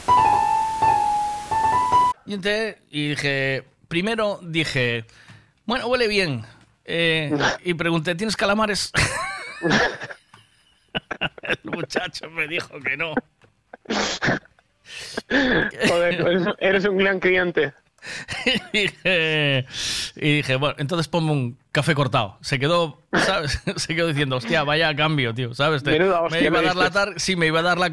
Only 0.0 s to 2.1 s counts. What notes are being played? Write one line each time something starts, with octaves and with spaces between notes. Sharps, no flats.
B5
A5
G#5
A5
A5
G#5
A5
A5
B5
B5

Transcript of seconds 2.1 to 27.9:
Y, entré y dije, primero dije, bueno, huele bien. Eh, y pregunté, ¿tienes calamares? El muchacho me dijo que no. Joder, eres, un gran cliente. y, dije, y dije, bueno, entonces ponme un café cortado. Se quedó, ¿sabes? Se quedó diciendo, hostia, vaya a cambio, tío, ¿sabes? Te- Menuda hostia me iba a dar la tar sí, me iba a dar la